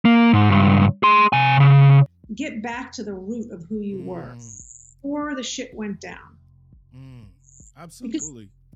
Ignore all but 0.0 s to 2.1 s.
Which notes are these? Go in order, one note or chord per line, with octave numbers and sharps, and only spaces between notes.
A#3
G#2
C#2 G2
G#4 C6
C3 G#5
C#3